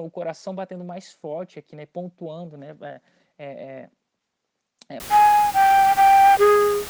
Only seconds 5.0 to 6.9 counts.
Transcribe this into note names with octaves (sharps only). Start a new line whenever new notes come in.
G#5
G5
G5
G#4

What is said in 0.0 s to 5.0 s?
o coração batendo mais forte aqui, né, pontuando, né, é, é,